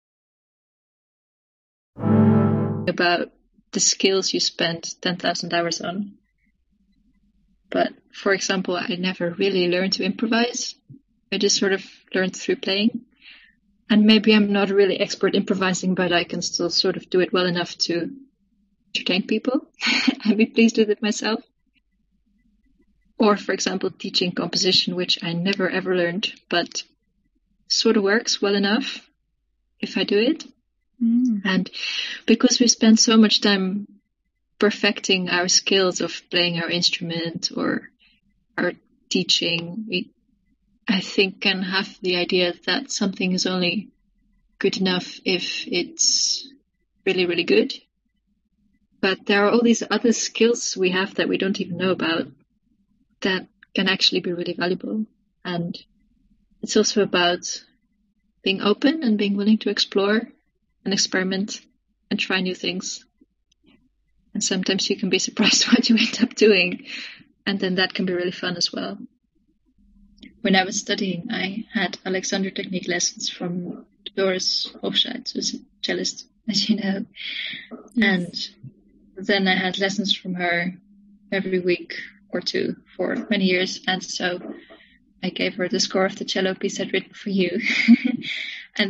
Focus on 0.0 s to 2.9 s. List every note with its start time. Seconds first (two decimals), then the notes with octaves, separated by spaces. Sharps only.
2.00 G#2 D3 E3 G3 A3